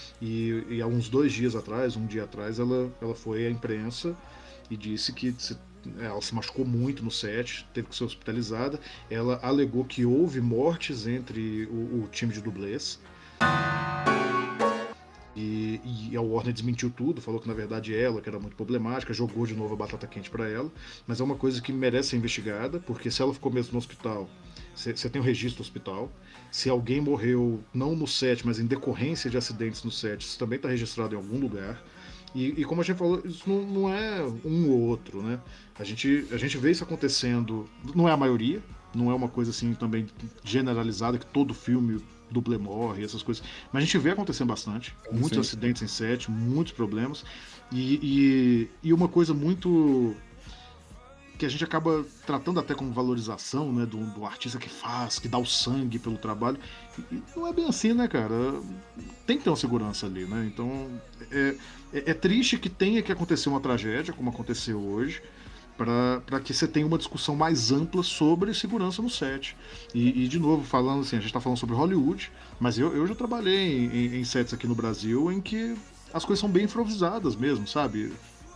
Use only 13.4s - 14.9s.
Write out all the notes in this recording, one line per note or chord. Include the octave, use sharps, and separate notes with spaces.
G1 E2 C6 D#6 F#6 A6
B2 A3 C#4 G4 C#6 F#6
A3 A#4 C#5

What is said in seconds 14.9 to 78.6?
E, e, a Warner desmentiu tudo, falou que na verdade ela, que era muito problemática, jogou de novo a batata quente para ela. Mas é uma coisa que merece ser investigada, porque se ela ficou mesmo no hospital você tem o registro do hospital. Se alguém morreu, não no set, mas em decorrência de acidentes no set, isso também está registrado em algum lugar. E, e, como a gente falou, isso não, não, é um ou outro, né? A gente, a gente vê isso acontecendo, não é a maioria, não é uma coisa assim também generalizada que todo filme dublê morre, essas coisas. Mas a gente vê acontecendo bastante. Muitos Sim. acidentes em set, muitos problemas. E, e, e uma coisa muito que a gente acaba tratando até como valorização, né, do, do, artista que faz, que dá o sangue pelo trabalho. E não é bem assim, né, cara? Tem que ter uma segurança ali, né? Então é, é, é triste que tenha que acontecer uma tragédia, como aconteceu hoje, para que você tenha uma discussão mais ampla sobre segurança no set. E, e de novo, falando assim, a gente está falando sobre Hollywood, mas eu, eu já trabalhei em, em sets aqui no Brasil em que as coisas são bem improvisadas mesmo, sabe?